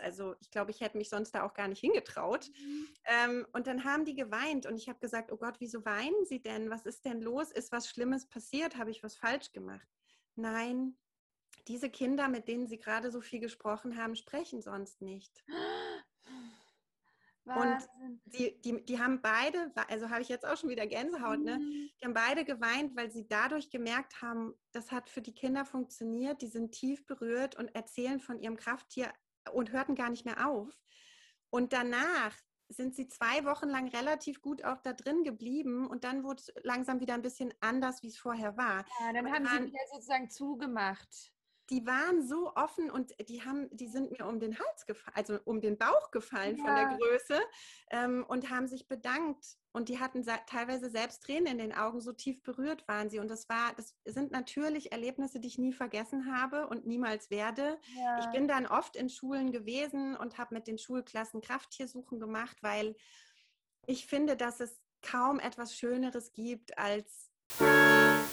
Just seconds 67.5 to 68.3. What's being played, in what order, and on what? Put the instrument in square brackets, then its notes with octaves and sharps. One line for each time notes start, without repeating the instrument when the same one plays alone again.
[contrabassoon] D2 [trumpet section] A3 A#4 C#5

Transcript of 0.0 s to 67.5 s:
Also ich glaube, ich hätte mich sonst da auch gar nicht hingetraut. Mhm. Ähm, und dann haben die geweint und ich habe gesagt, oh Gott, wieso weinen sie denn? Was ist denn los? Ist was Schlimmes passiert? Habe ich was falsch gemacht? Nein, diese Kinder, mit denen sie gerade so viel gesprochen haben, sprechen sonst nicht. Und die, die, die haben beide, also habe ich jetzt auch schon wieder Gänsehaut, ne? Mhm. Die haben beide geweint, weil sie dadurch gemerkt haben, das hat für die Kinder funktioniert, die sind tief berührt und erzählen von ihrem Krafttier und hörten gar nicht mehr auf. Und danach sind sie zwei Wochen lang relativ gut auch da drin geblieben und dann wurde es langsam wieder ein bisschen anders, wie es vorher war. Ja, dann haben sie wieder sozusagen zugemacht die waren so offen und die haben, die sind mir um den Hals gefallen, also um den Bauch gefallen ja. von der Größe ähm, und haben sich bedankt. Und die hatten teilweise selbst Tränen in den Augen, so tief berührt waren sie. Und das war, das sind natürlich Erlebnisse, die ich nie vergessen habe und niemals werde. Ja. Ich bin dann oft in Schulen gewesen und habe mit den Schulklassen Krafttiersuchen gemacht, weil ich finde, dass es kaum etwas Schöneres gibt, als